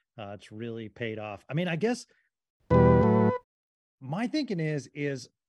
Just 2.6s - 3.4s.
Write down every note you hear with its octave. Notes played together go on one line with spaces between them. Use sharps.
E2 B2 G3 B4
A2 F#3 A3